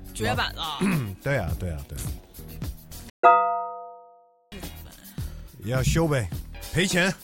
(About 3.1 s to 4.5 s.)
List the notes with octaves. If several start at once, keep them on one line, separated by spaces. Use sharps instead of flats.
B4 F5 A#5 D#6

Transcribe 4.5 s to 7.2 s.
要修呗，赔钱。